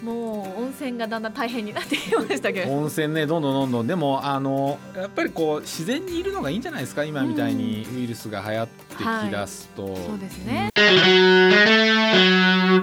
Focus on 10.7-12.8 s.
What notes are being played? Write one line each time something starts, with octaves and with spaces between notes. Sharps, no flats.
G#3
F#3
E3
F#3
G#3
A3
F#3